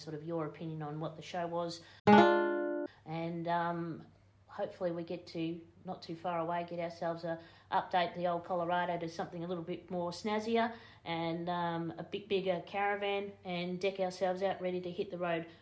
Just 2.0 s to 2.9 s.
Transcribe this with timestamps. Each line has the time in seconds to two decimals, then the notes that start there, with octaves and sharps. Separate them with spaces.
2.07 G#3
2.12 D4
2.18 F4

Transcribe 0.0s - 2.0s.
sort of your opinion on what the show was.